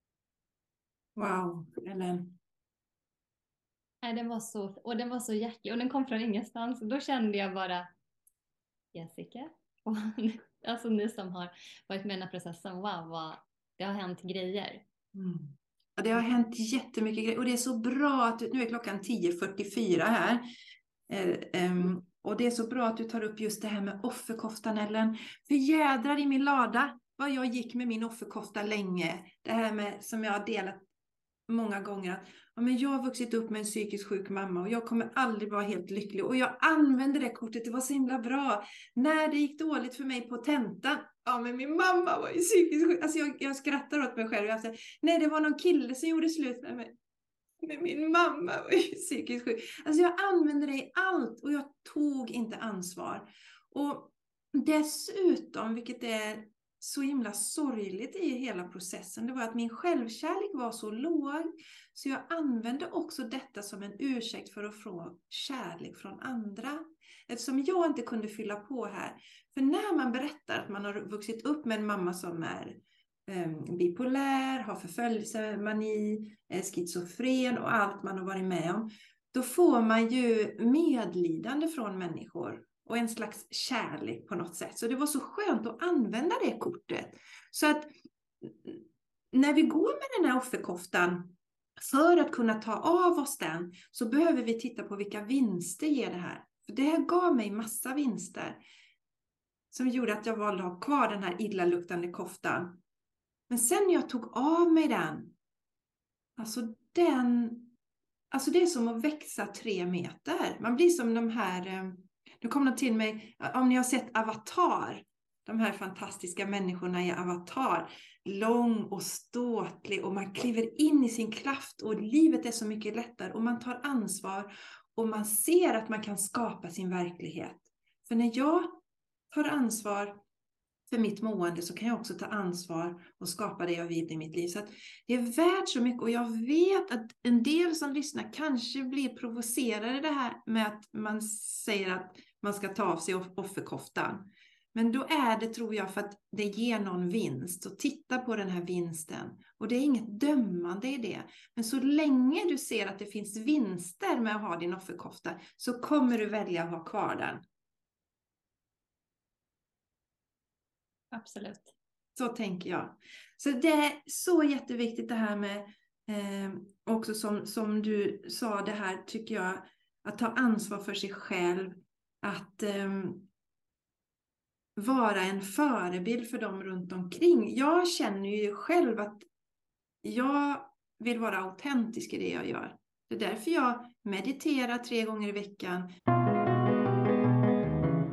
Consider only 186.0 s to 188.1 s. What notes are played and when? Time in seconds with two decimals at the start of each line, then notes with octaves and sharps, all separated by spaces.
186.08 B2 F4
186.27 G#3 B3
186.35 F4
186.46 B2 F#4
186.66 G#3 B3
186.85 B2 G4
187.05 G#3 B3
187.24 B2
187.43 G#3 B3
187.63 D#2
187.83 C#3 E3